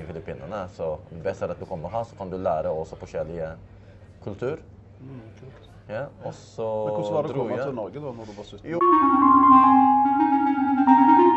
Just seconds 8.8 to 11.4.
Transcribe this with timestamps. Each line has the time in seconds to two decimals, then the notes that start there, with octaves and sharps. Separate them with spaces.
8.81 F4 C#6
8.91 D#4
9.02 C#4
9.12 C4
9.22 C#4 C6
9.36 C#4
9.43 C6
9.50 C4
9.64 G#5
10.05 C#4
10.19 D#4
10.32 C#4
10.46 C#4
10.57 C4
10.66 C#4
10.77 C4
10.87 C4 A#5
10.98 C#4
11.07 D#4
11.18 F4